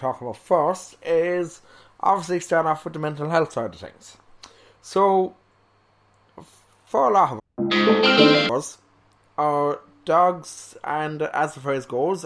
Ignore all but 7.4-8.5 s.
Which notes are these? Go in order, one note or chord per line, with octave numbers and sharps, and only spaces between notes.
C#2
G#2
A3 A4
C4 F6 F7 F#7
D#3 A3 C4 D4
F3 F5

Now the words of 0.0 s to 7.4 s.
talk about first is obviously start off with the mental health side of things. So, for a lot of